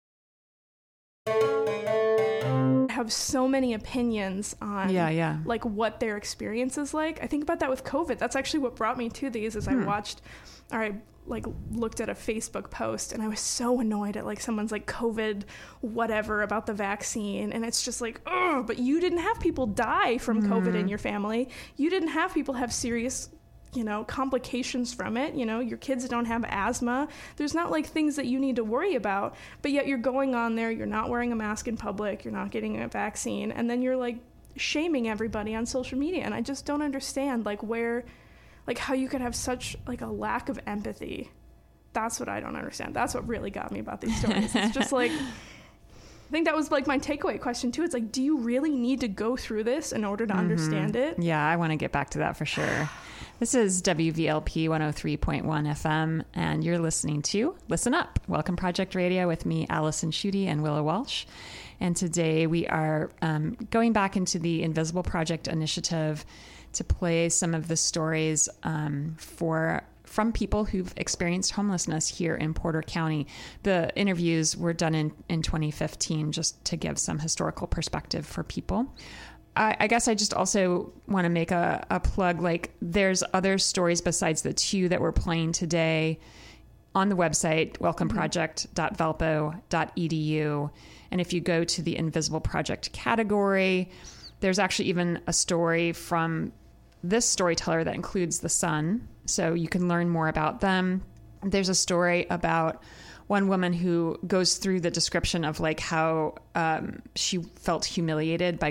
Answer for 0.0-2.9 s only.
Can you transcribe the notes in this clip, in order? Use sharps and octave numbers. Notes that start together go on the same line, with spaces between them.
A3
C#4
G#3
A3
G3
C3